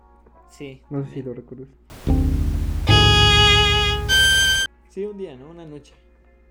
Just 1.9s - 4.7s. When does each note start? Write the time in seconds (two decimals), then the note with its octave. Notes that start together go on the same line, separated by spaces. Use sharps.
2.07 F1 D2 C4
2.89 A1 D2 G#2 G#4
4.10 G6